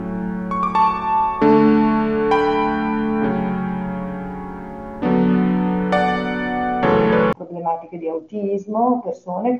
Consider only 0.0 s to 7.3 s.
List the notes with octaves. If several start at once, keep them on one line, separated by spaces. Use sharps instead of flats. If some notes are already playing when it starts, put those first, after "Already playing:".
Already playing: A2 F#3 C#4
C#6
D6
A5 C#6
D3 A3 D4
G5 B5
C#3 F#3 C#4
D3 F#3 B3 D4
D5 F#5
F#2 C#3 E3 A3 A4 C#5
B4 D5